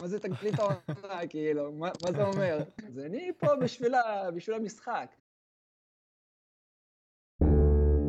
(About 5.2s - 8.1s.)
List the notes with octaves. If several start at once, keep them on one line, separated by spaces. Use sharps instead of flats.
D2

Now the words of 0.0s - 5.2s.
מה זה תגלית העונה, כאילו? מה, מה זה אומר? אז אני פה בשביל, ה, בשביל המשחק.